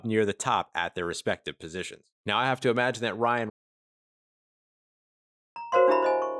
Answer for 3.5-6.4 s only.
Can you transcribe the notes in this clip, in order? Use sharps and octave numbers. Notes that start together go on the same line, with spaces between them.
A#5
F#4 A#4 C5 C#5 F5 C6
D4 E4 G4 E5 A#5 B5
C5 D#5 G#5
C#6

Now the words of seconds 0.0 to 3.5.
near the top at their respective positions. Now, I have to imagine that Ryan